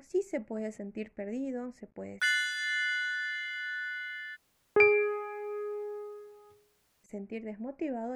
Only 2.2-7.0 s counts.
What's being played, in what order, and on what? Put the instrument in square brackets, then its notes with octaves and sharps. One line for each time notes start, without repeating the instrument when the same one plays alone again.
[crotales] F#6 A6 C7 F#7
[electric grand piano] G#4 D7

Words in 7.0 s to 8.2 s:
sentir desmotivado